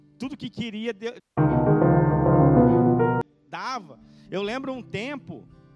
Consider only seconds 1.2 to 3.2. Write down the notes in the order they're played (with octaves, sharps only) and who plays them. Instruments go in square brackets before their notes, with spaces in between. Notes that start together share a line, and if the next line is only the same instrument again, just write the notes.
[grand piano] C#2 [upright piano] D#3
[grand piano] B2
[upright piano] D#3 [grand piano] G#3
[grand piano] C#2 [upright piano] F3
[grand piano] C#2 [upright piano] D#3
[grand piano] C#2 [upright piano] D#3
[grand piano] C#2 [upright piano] F3
[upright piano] D#3
[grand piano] C#2 [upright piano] C#3
[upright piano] B2 [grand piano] B3
[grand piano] F3
F3
A#4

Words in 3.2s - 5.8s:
dava. Eu lembro um tempo